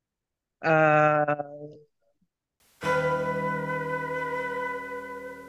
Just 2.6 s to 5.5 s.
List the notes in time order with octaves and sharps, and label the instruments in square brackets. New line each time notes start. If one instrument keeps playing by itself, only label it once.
[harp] D#1 F6 [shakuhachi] B4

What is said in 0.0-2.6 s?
uh,